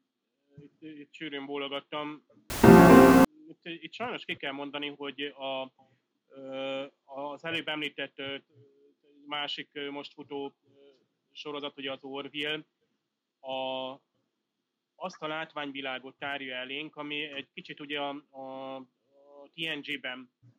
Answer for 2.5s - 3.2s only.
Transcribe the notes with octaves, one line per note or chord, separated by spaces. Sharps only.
C2 A#2 F3
C#4
A#3 C4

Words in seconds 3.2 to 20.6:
Itt, itt sajnos ki kell mondani, hogy a, az előbb említett másik most futó sorozat, ugye az Orville, a, azt a látványvilágot tárja elénk, ami egy kicsit ugye a, a, a TNG-ben